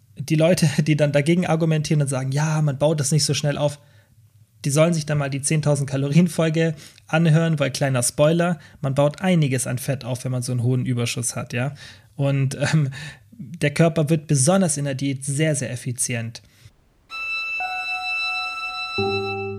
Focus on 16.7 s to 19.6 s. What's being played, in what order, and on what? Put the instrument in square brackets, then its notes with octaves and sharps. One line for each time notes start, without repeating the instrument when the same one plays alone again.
[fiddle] E6
[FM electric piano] F#5
G#2 G4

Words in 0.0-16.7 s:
die Leute, die dann dagegen argumentieren und sagen, ja, man baut das nicht so schnell auf, die sollen sich dann mal die 10.000 Kalorien Folge anhören, weil kleiner Spoiler, man baut einiges an Fett auf, wenn man so einen hohen Überschuss hat, ja. Und ähm, der Körper wird besonders in der Diät sehr, sehr effizient.